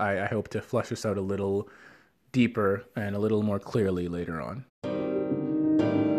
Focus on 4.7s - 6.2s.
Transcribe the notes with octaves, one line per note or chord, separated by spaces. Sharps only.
D#3 G3 C4
G4
G4
D3
D#4
D#4
A2 D#3 G3
D4